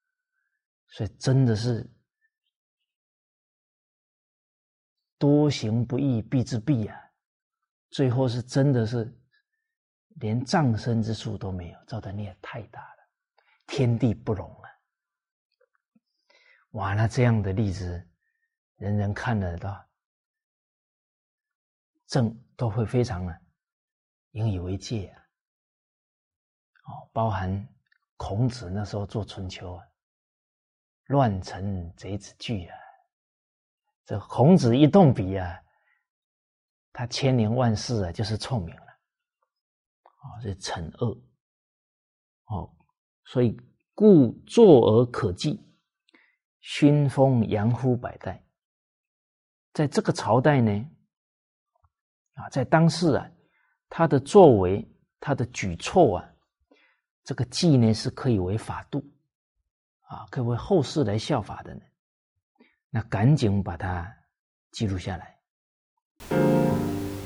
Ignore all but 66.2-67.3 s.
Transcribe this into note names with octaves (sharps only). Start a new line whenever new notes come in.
D3 F3 F#3 G#3 A#3
G2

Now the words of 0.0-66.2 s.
所以真的是。多行不义必自毙啊！最后是真的是连葬身之处都没有，造的孽太大了，天地不容啊！哇，那这样的例子，人人看得到，正都会非常的引以为戒啊！哦，包含孔子那时候做春秋啊，乱臣贼子惧啊！这孔子一动笔啊，他千年万世啊，就是臭名了。啊，这惩恶，哦，所以故作而可记，熏风扬乎百代。在这个朝代呢，啊，在当世啊，他的作为，他的举措啊，这个记呢是可以为法度，啊，可以为后世来效法的呢。那赶紧把它记录下来，